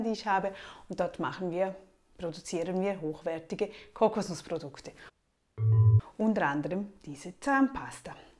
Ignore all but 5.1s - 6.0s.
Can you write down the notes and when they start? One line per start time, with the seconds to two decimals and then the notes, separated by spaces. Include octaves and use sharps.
5.58 A2
5.72 G2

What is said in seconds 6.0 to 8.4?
unter anderem diese Zahnpasta.